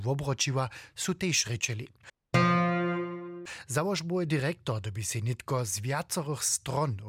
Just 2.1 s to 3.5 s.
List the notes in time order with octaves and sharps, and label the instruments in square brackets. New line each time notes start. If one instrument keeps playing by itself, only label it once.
[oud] F3